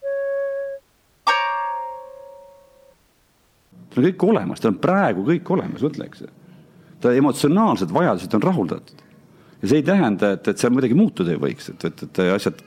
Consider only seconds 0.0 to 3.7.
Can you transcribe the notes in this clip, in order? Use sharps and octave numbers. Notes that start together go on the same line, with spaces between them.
C#5
C5 C#5 A#5 D6